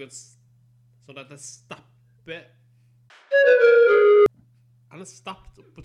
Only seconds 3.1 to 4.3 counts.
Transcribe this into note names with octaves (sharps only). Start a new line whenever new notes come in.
C#5
B4
A#4
G#4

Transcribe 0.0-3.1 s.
kan Sånn at den stapper